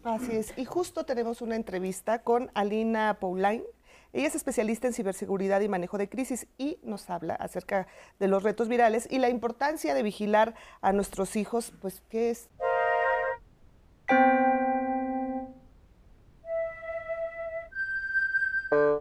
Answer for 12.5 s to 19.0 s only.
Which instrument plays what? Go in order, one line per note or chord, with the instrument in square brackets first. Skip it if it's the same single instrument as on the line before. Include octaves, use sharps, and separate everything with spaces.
[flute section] A#4 C5 D#5 F5
[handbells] B3 C4 C5 G5 B6
[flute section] E5
G6
[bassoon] D3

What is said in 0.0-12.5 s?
Así es. Y justo tenemos una entrevista con Alina Paulain. Ella es especialista en ciberseguridad y manejo de crisis y nos habla acerca de los retos virales y la importancia de vigilar a nuestros hijos, pues qué es